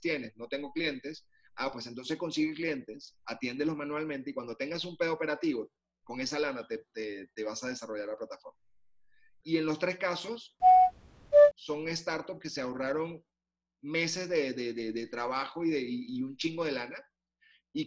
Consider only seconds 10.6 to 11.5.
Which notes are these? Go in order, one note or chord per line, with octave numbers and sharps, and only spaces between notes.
F#5
D5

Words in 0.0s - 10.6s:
tienes? No tengo clientes. Ah, pues entonces consigue clientes, atiéndelos manualmente y cuando tengas un pedo operativo, con esa lana te, te, vas a desarrollar la plataforma. Y en los tres casos